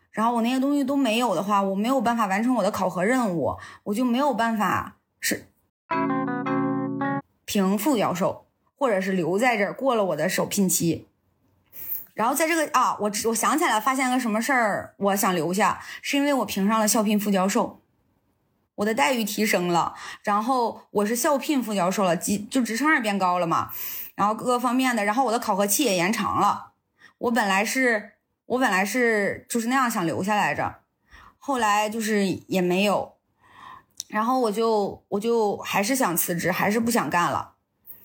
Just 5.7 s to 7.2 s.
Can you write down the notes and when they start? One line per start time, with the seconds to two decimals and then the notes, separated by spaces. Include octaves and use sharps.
5.91 C3 E3 A3 C#4 E4 F#4
6.10 C4
6.28 B3
6.45 C3 E3 A3 C4 C#4 F#4
7.01 D3 G3 C#4